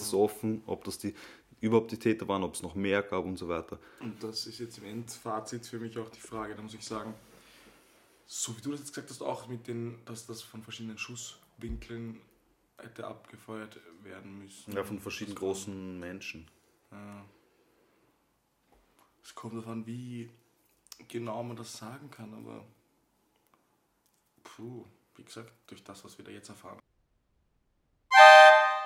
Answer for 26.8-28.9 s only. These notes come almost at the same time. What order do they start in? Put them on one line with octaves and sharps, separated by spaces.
C6 G5 A5 D#5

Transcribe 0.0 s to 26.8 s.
es offen, ob das die überhaupt die Täter waren, ob es noch mehr gab und so weiter. Und das ist jetzt im Endfazit für mich auch die Frage, da muss ich sagen, so wie du das jetzt gesagt hast, auch mit den, dass das von verschiedenen Schusswinkeln hätte abgefeuert werden müssen. Ja, von verschiedenen großen Menschen. Ja. Es kommt an, wie genau man das sagen kann, aber puh, wie gesagt, durch das, was wir da jetzt erfahren